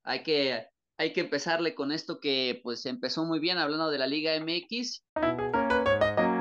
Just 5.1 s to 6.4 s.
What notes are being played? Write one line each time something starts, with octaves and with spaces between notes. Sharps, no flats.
D#4
B2 E4
G#4
A#3 C#4 A#4
B4
G#2 C#5
D#5
F#3 A#3 C#4 D#5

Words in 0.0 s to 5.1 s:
Hay que hay que empezarle con esto que pues empezó muy bien hablando de la Liga MX,